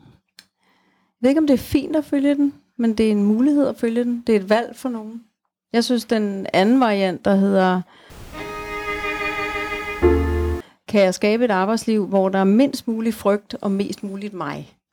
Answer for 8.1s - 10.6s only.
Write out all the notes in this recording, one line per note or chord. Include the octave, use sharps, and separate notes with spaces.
D#4 G#4
D#2 C#4 F4 A4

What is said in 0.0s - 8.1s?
Jeg ved ikke, om det er fint at følge den, men det er en mulighed at følge den. Det er et valg for nogen. Jeg synes, den anden variant, der hedder,